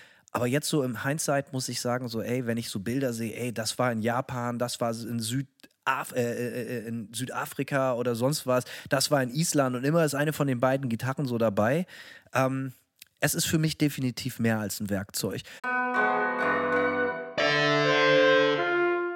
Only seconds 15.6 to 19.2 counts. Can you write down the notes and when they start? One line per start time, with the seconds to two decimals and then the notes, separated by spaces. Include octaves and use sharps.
15.64 B3
15.94 F3 G#3 F#4
16.39 G2 E3 F#5
16.72 G2 F#5
17.38 A4 D5 E5
17.85 C5
18.58 F4